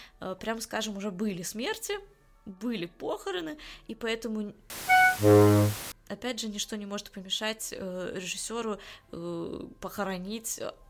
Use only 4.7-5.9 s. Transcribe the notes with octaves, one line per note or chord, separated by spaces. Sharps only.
F#5
G#2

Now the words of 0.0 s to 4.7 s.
э, прям скажем, уже были смерти, были похороны, и поэтому